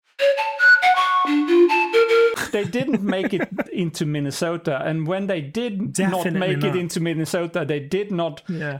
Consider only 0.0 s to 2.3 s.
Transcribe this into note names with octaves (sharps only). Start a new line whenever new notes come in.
C#5
A5
F#6
F#5
C#6
D4
F4
A5
A#4
A#4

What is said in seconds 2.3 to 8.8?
They didn't make it into Minnesota, and when they did not make not. it into Minnesota, they did not Yeah.